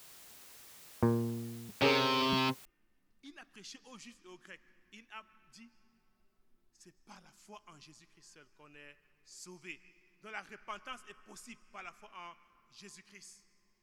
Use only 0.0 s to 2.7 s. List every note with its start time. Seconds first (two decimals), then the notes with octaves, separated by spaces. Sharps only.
1.03 A#2
1.82 C3 C#4 G#4 A#4